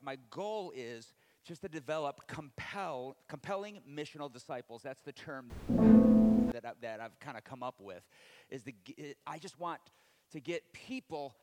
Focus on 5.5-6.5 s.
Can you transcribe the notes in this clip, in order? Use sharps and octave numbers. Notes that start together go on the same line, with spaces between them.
A2 F3 B3
A3
B3
A3 C4
B3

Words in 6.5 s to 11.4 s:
that, I, that I've kind of come up with. Is the, I just want to get people